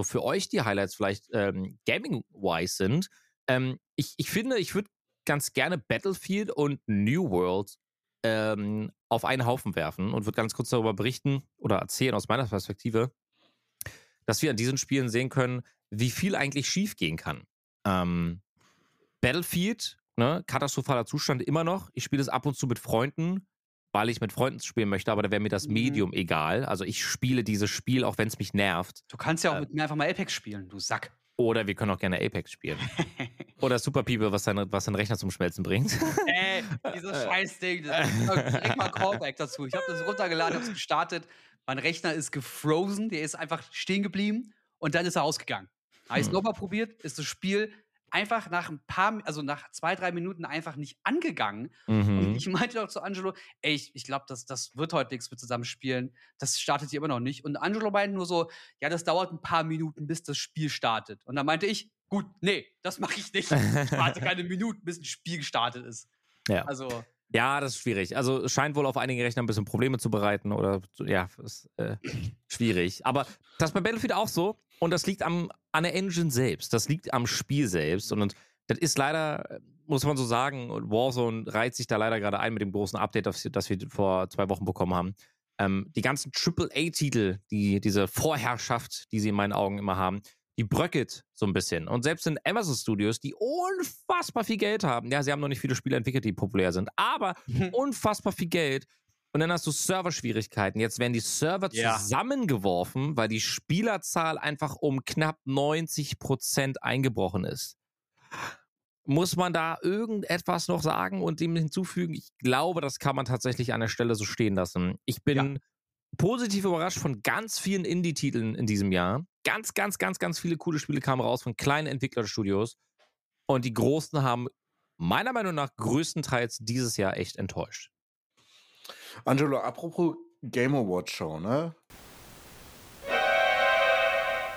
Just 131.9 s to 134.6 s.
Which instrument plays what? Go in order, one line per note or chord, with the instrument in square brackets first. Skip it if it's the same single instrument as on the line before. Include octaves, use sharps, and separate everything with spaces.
[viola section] C5 C#5 D#5 E5 F#5 G5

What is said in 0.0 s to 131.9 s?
für euch die Highlights vielleicht ähm, gaming-wise sind. Ähm, ich, ich finde, ich würde ganz gerne Battlefield und New World ähm, auf einen Haufen werfen und würde ganz kurz darüber berichten oder erzählen aus meiner Perspektive, dass wir an diesen Spielen sehen können, wie viel eigentlich schiefgehen kann. Ähm, Battlefield, ne, katastrophaler Zustand immer noch. Ich spiele es ab und zu mit Freunden, weil ich mit Freunden spielen möchte, aber da wäre mir das Mhm. Medium egal. Also ich spiele dieses Spiel, auch wenn es mich nervt. Du kannst ja auch Ähm. mit mir einfach mal Apex spielen, du Sack. Oder wir können auch gerne Apex spielen. Oder Super People, was dein, was dein Rechner zum Schmelzen bringt. Ey, dieses Scheißding, das ist direkt mal Callback dazu. Ich habe das runtergeladen, hab's gestartet. Mein Rechner ist gefrozen, der ist einfach stehen geblieben und dann ist er ausgegangen. Habe ich es Hm. nochmal probiert, ist das Spiel einfach nach ein paar, also nach zwei, drei Minuten einfach nicht angegangen. Und mhm. ich meinte doch zu Angelo, ey, ich, ich glaube, das, das wird heute nichts mit zusammen spielen. Das startet hier immer noch nicht. Und Angelo meinte nur so, ja, das dauert ein paar Minuten, bis das Spiel startet. Und dann meinte ich, gut, nee, das mache ich nicht. Ich warte keine Minuten, bis ein Spiel gestartet ist. Ja. Also, Ja, das ist schwierig. Also es scheint wohl auf einigen Rechnern ein bisschen Probleme zu bereiten oder ja, ist äh, schwierig. Aber das ist bei Battlefield auch so und das liegt am an der Engine selbst. Das liegt am Spiel selbst und, und das ist leider, muss man so sagen, und Warzone reiht sich da leider gerade ein mit dem großen Update, das, wir- das wir vor zwei Wochen bekommen haben. Ähm, die ganzen AAA-Titel, die diese Vorherrschaft, die sie in meinen Augen immer haben, die bröckelt so ein bisschen. Und selbst in Amazon Studios, die unfassbar viel Geld haben, ja, sie haben noch nicht viele Spiele entwickelt, die populär sind, aber unfassbar viel Geld. Und dann hast du Serverschwierigkeiten. Jetzt werden die Server Ja. zusammengeworfen, weil die Spielerzahl einfach um knapp 90 Prozent eingebrochen ist. Muss man da irgendetwas noch sagen und dem hinzufügen? Ich glaube, das kann man tatsächlich an der Stelle so stehen lassen. Ich bin positiv überrascht von ganz vielen Indie-Titeln in diesem Jahr. Ganz, ganz, ganz, ganz viele coole Spiele kamen raus von kleinen Entwicklerstudios. Und die großen haben meiner Meinung nach größtenteils dieses Jahr echt enttäuscht. Angelo, apropos Game Award Show, ne?